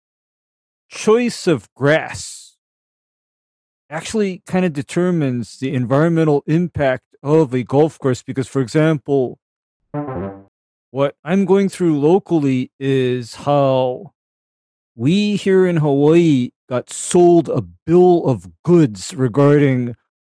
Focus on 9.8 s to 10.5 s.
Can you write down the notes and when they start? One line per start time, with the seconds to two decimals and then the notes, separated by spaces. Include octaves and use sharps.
9.94 D3
10.07 C3
10.15 F2
10.21 G2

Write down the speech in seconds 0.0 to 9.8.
choice of grass actually kind of determines the environmental impact of a golf course. Because, for example,